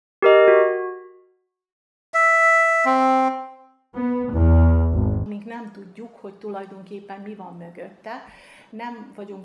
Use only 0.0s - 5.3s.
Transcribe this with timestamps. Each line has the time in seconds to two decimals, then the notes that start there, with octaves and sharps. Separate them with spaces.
0.22 G4 A#4 D#5
0.48 F#4
2.14 E5
2.85 C4
3.93 B3
4.31 E2
4.93 G#1